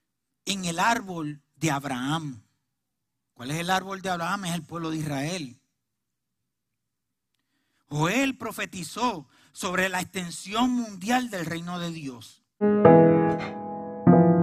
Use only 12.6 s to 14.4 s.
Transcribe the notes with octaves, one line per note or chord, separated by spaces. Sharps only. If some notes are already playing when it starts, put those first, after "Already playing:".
Already playing: G#3
E3
F3
E3